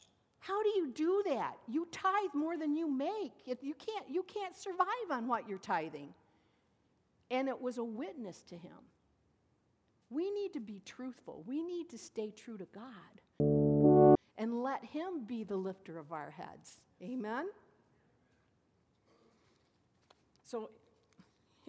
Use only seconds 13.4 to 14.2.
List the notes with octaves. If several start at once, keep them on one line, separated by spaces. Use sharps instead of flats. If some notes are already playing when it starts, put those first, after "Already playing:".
Already playing: D2 D3 A3
D4 F#4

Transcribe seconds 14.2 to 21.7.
and let Him be the lifter of our heads. Amen? So